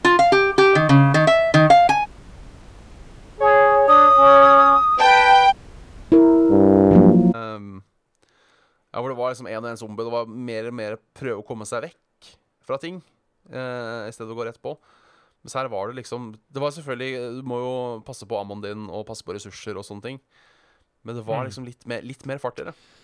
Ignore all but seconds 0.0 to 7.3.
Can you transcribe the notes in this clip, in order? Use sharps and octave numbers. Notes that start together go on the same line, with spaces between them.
F4
F5
G4
G4
D#3
C#3
D#3
E5
D#3
F5
G#5
G#4 C#5
D4 D#6
C#4
B4 G5 A5
E4 A#4
G2
F3 F#3 A#3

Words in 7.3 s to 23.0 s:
mm. Ja, hvor det var liksom en og en zombie. Det var mer og mer prøve å komme seg vekk fra ting, eh, i stedet for å gå rett på. Mens her var det liksom Det var selvfølgelig Du må jo passe på ammoen din og passe på ressurser og sånne ting. Men det var Mm. liksom litt mer, litt mer fart i det.